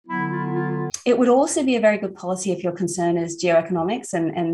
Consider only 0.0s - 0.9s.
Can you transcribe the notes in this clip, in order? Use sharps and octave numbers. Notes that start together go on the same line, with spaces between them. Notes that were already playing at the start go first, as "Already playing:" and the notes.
D3 F#3 B3 E4
F4
F4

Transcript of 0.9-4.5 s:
It would also be a very good policy if your concern is geoeconomics and, and